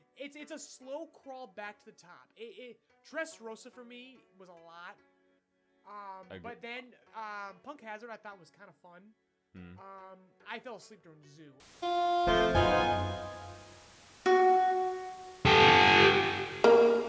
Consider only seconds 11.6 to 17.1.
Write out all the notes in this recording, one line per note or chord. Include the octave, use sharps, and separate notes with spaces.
F4
F3 A3 C4 C5
F#2 B3 D#4 F4 G#5
F#4
G4 A4
A#3